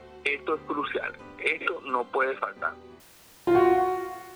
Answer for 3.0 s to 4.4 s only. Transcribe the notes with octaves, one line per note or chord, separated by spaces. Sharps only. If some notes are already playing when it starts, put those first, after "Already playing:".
F4
F#4